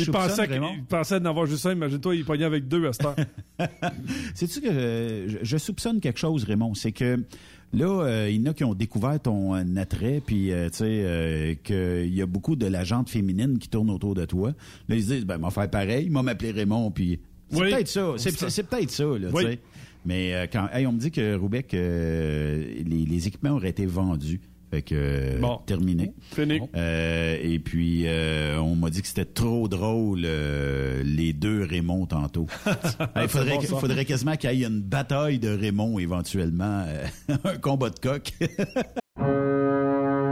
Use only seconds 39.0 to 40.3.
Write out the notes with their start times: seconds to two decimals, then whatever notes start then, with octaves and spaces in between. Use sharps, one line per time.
39.19 C#3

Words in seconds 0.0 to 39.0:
soupçonne, pensait, Raymond? qu'il- il pensait d'en avoir juste un. Imagine-toi, il pognait avec deux à cette heure. C'est-tu que euh, je, je soupçonne quelque chose, Raymond? C'est que là, euh, il y en a qui ont découvert ton euh, attrait, puis euh, tu sais, euh, qu'il y a beaucoup de la jante féminine qui tourne autour de toi. Là, ils se disent, ben, m'a faire pareil, m'a m'appeler Raymond, puis c'est Oui. peut-être ça. C'est, c'est- c'est peut-être ça, là, Oui. Mais euh, quand, hey, on me dit que Roubec, euh, les équipements auraient été vendus. Fait que euh, Bon. terminé. Fini. Euh, et puis euh, on m'a dit que c'était trop drôle euh, les deux Raymond tantôt. Il faudrait, bon, quasiment qu'il y ait une bataille de Raymond éventuellement, euh, un combat de coq.